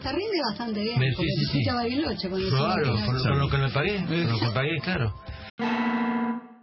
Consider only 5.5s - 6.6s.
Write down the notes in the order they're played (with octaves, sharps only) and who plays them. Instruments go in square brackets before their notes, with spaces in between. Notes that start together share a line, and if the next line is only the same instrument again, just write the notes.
[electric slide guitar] A#3 B3 A4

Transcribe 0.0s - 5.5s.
Se rinde bastante bien, Me- porque sí, sí, se sí. escucha Bariloche cuando Claro, con lo que me pagué, con lo que me pagué, claro.